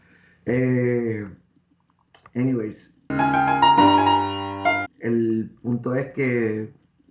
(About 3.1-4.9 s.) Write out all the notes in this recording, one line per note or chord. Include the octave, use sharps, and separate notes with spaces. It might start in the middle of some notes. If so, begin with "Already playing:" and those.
Already playing: D#2 C#3 G#3
G#5
G5
G#5
A#5
G2 G3 A#5
A#5
G#5
A#5
F5